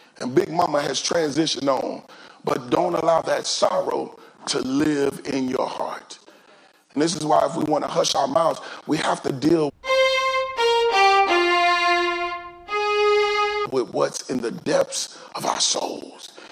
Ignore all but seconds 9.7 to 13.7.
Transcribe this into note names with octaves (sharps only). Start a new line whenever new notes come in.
C5
A#4
G4
F4
G#4